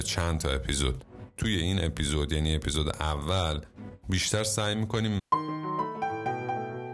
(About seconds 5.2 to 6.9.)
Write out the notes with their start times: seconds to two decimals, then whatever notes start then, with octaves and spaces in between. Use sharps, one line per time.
5.32 D#3 C6
5.48 D#3
5.63 F#3
5.78 A3 B5
5.95 A3
6.02 G5
6.09 A2
6.26 B2 G5
6.41 B2
6.49 G5
6.56 A3
6.73 B2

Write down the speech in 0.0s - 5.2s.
چند تا اپیزود. توی این اپیزود یعنی اپیزود اول بیشتر سعی می‌کنیم